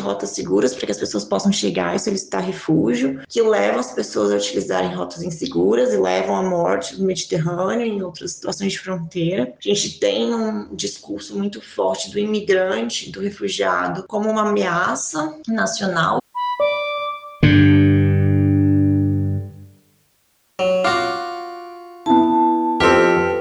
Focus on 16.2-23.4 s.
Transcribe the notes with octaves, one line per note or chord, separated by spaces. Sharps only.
B5
D5 D6
G2 D3
F#3
F4 F#4 F5 F#5 D6
B3 E4 A5
F2 C4 F4 G4 A4 B4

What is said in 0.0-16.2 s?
rotas seguras para que as pessoas possam chegar e solicitar refúgio, que levam as pessoas a utilizarem rotas inseguras e levam à morte no Mediterrâneo e em outras situações de fronteira. A gente tem um discurso muito forte do imigrante, do refugiado, como uma ameaça nacional,